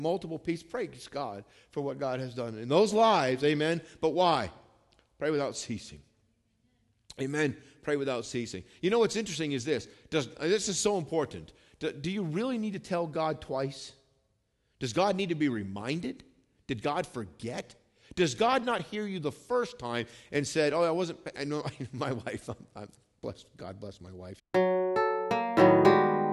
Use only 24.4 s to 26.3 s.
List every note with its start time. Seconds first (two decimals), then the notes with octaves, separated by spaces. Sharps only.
24.54 F#3
24.96 A4
25.31 A#3
25.57 A2 D#3 F#3 B3
25.85 G3 G#3 F#4 G4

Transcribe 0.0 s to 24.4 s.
multiple pieces. Praise God for what God has done in those lives. Amen. But why? Pray without ceasing. Amen. Pray without ceasing. You know what's interesting is this. Does, this is so important. Do, do you really need to tell God twice? Does God need to be reminded? Did God forget? Does God not hear you the first time and said, "Oh, I wasn't"? I know my wife. I'm, I'm blessed. God bless my wife.